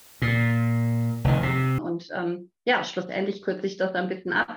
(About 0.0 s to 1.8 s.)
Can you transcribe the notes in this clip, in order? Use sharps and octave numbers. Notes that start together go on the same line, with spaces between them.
A#2
F1 D#3
C3